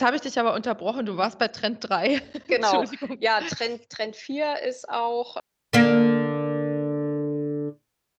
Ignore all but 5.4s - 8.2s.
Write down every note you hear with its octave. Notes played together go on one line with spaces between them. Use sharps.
D3 A#3